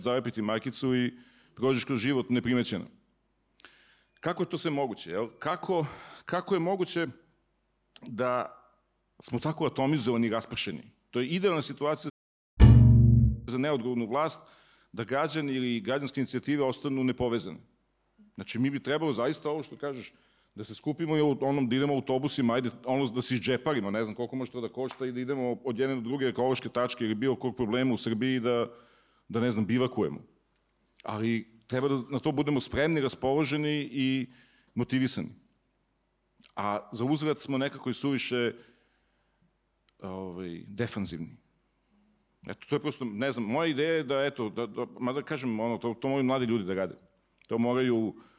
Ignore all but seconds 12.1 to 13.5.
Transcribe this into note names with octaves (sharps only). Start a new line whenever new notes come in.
C#2 A#2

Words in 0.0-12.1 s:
zalepiti markicu i prođeš kroz život neprimećeno. Kako je to sve moguće? Jel? Kako, kako je moguće da smo tako atomizovani i raspršeni? To je idealna situacija